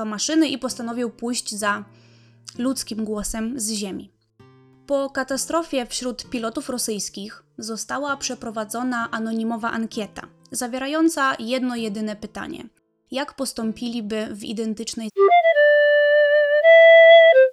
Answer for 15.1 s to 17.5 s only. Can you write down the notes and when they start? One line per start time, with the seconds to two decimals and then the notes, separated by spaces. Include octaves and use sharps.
15.16 G4
15.29 F5
15.42 E5
15.53 D5
16.62 E5
17.33 C5